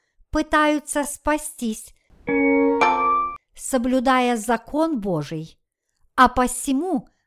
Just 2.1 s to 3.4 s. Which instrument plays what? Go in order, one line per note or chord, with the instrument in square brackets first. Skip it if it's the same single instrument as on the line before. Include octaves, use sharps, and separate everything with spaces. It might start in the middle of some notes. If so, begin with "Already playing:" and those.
[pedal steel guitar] C#4 [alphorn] A#4
[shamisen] C4 F4 A4 [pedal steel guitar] D6 [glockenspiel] D7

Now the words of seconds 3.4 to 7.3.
соблюдая закон Божий, а посему